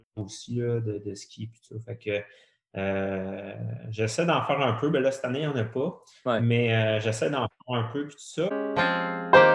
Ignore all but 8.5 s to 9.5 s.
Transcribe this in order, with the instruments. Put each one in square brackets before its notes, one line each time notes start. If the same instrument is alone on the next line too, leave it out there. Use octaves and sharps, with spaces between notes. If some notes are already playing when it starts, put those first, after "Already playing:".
Already playing: [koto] G#3 C#4 G4
F3 C4 F4 G#4
[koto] D#3 A#3 D#4 G4 [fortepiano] C5